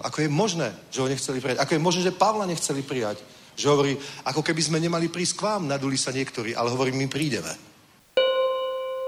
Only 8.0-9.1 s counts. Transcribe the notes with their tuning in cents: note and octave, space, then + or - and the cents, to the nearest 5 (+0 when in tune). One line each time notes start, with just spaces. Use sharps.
C5 -5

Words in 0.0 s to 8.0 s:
Ako je možné, že ho nechceli prijať? Ako je možné, že Pavla nechceli prijať? Že hovorí, ako keby sme nemali prísť k vám, naduli sa niektorí, ale hovorí, my prídeme.